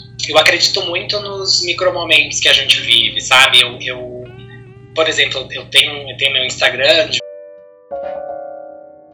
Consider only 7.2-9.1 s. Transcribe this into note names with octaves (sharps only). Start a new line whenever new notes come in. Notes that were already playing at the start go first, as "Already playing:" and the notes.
Already playing: B4 D5
C#5 F5
D5 F#5
D5 F#5
C#5 F5